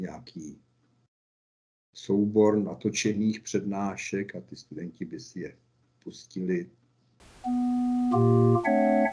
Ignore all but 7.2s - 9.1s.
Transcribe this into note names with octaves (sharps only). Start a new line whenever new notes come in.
B3
A#2 A#3 F4 G4
A3 C4 D4 C#5 E5 F#5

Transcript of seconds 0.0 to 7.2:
nějaký soubor natočených přednášek a ty studenti by si je pustili.